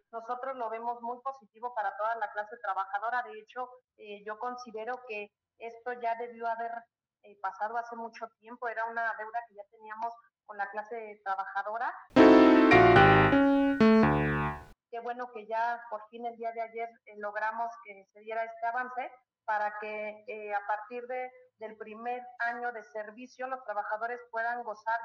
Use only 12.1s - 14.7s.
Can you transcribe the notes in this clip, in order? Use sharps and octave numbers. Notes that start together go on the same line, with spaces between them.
C4 D#4 E4 F#4 A4
A#1 F4 F#4 F5 A#6 D7
G#1 G4 G5 F#6
C#4
A3
D2